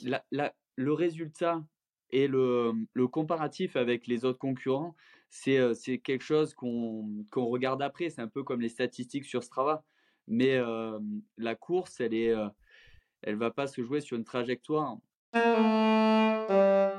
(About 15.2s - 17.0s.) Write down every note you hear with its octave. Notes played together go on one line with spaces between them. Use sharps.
A#3
A3
G3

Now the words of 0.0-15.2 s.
la, la- le résultat et le, le comparatif avec les autres concurrents, c'est euh, c'est quelque chose qu'on qu'on regarde après. C'est un peu comme les statistiques sur Strava. Mais euh, la course, elle est, euh, elle va pas se jouer sur une trajectoire